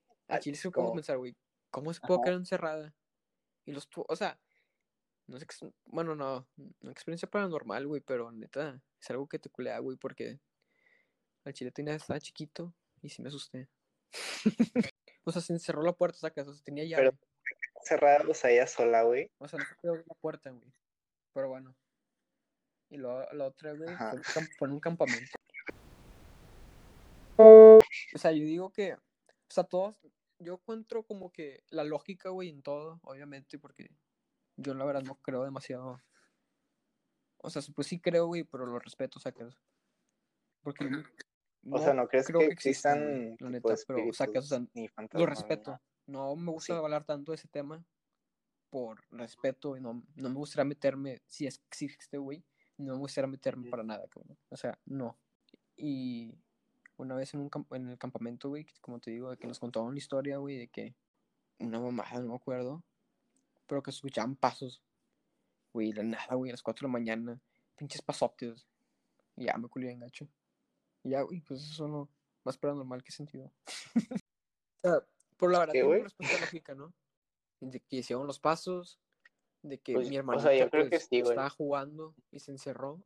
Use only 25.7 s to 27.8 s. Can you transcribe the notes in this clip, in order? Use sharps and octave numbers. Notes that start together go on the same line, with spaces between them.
A3